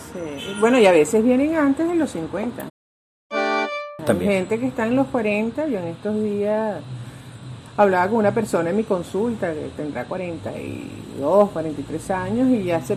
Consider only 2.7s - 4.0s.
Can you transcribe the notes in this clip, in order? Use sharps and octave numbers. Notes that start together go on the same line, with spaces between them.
A3 D4 G4 D5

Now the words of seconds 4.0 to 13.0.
También. Hay gente que está en los 40. Yo en estos días hablaba con una persona en mi consulta que tendrá 42, 43 años y ya se